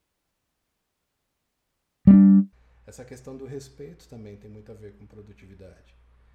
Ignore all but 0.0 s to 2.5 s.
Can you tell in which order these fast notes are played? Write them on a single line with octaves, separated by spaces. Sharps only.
G3 B3 D4